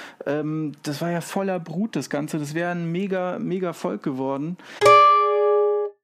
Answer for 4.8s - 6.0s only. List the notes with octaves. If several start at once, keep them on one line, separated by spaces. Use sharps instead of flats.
G#4 D5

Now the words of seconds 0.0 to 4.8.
Ähm, das war ja voller Brut, das Ganze. Das wäre ein mega, mega Volk geworden.